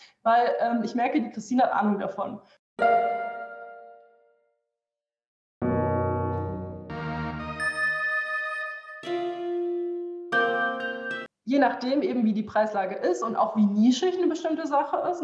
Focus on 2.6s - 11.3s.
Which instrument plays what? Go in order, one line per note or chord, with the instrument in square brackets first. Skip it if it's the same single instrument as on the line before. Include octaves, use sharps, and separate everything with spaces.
[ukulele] A#4 D5 F5
[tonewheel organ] F#2 D#3 F#3 [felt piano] B2
[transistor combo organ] D#2 A#3
D#5
[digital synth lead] A6
[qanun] F4 D5 E5
[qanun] A#3 C4 [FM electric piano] D6 G6
[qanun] A#5 [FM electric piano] G6
[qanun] E5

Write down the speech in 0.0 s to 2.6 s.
weil ähm, ich merke, die Christine hat Ahnung davon